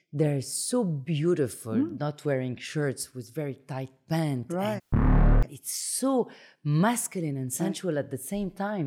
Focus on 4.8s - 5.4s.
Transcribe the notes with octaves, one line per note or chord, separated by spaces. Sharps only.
D1